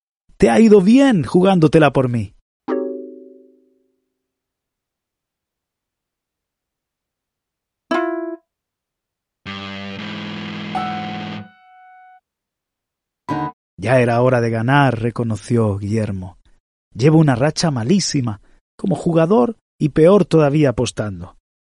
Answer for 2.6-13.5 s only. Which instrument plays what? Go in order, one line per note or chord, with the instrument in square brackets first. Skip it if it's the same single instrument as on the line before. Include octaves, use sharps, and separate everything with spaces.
[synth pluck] C4 D#4 F#4 G4 A4 C#5
[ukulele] E4 F4
[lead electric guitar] G2
G#2 E3
[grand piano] F#5 E6
[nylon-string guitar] D#2 D3 D#4 [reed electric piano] F#5 B5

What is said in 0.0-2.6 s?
Te ha ido bien jugándotela por mí.